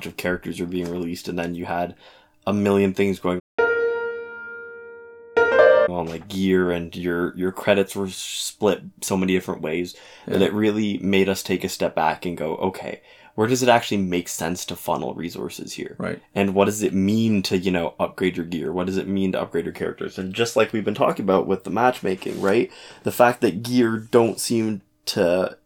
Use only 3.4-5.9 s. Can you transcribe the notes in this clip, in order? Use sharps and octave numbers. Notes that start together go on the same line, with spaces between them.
A#4
A#4
C5
D5